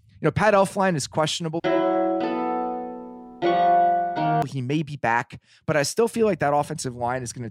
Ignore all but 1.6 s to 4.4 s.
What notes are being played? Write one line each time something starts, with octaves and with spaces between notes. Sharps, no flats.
F#3 E4
B3 A4
F3 G3 F#5 C#6
D#3 A#3 F#5